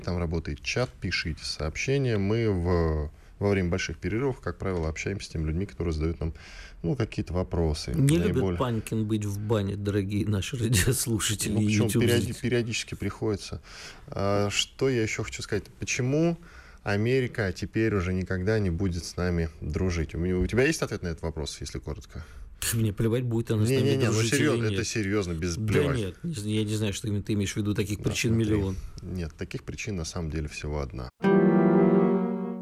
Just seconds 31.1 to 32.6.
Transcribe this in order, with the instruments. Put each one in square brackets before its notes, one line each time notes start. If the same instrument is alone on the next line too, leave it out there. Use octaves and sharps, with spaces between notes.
[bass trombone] E3 [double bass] F#3 A#3 [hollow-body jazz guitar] G3 [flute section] F4 G4 E5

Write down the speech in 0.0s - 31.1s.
Там работает чат, пишите сообщения. Мы в, во время больших перерывов, как правило, общаемся с теми людьми, которые задают нам ну, какие-то вопросы. Не любит Наиболее- Панькин быть в бане, дорогие наши радиослушатели Ну, YouTube периоди- периодически приходится. А, Что я еще хочу сказать? Почему Америка теперь уже никогда не будет с нами дружить? У меня- у тебя есть ответ на этот вопрос, если коротко? Мне плевать, будет она с нами Не-не-не, ну дружить или серьезно, нет. это серьезно, без Да плевать. нет, не- я не знаю, что ты имеешь в виду, таких Да, причин смотри. миллион. Нет, таких причин на самом деле всего одна.